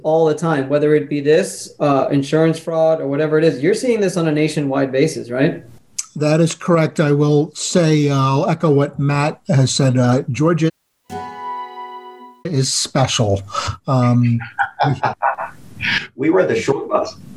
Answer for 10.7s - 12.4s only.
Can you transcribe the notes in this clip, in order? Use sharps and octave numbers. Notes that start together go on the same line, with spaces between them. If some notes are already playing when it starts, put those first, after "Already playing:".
B3 F#4 G#4 B5